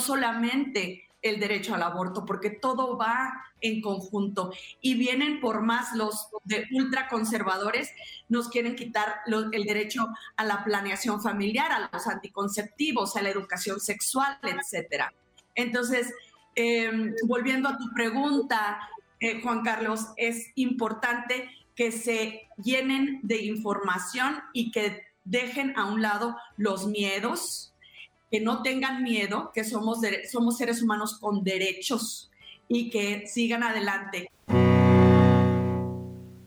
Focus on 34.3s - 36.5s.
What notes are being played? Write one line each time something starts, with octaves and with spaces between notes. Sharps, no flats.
F#2 B2